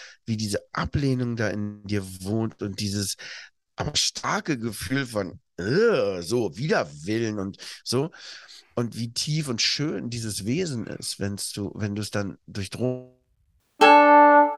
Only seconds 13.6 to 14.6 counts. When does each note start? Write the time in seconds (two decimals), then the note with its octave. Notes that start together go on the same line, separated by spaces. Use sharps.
13.81 D4 A4 G#5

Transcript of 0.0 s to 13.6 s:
wie diese Ablehnung da in dir wohnt und dieses aber starke Gefühl von äh, so Widerwillen und so und wie tief und schön dieses Wesen ist, wenn's du, wenn du es dann durchdrungen